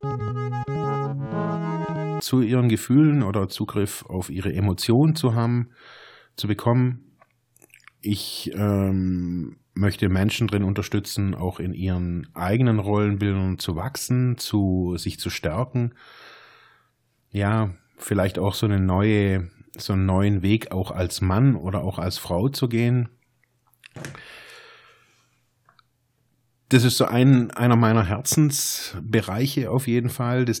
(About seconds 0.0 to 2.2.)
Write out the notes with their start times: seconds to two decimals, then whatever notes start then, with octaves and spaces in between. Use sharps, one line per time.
0.03 C#3 G#4
0.11 B2
0.19 A2 G#4
0.28 B2
0.35 G#4
0.52 G#4
0.67 C#3 G#4
0.75 D#3
0.83 A2 C#3
0.99 A2
1.16 A2
1.31 E3 G#3
1.47 G#4
1.64 D#4
1.80 G#4
1.89 E3
1.96 D#3 G#4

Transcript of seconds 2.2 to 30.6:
zu ihren Gefühlen oder Zugriff auf ihre Emotionen zu haben, zu bekommen. Ich ähm, möchte Menschen drin unterstützen, auch in ihren eigenen Rollenbildern zu wachsen, zu sich zu stärken. Ja, vielleicht auch so eine neue, so einen neuen Weg auch als Mann oder auch als Frau zu gehen das ist so ein, einer meiner Herzensbereiche auf jeden Fall, das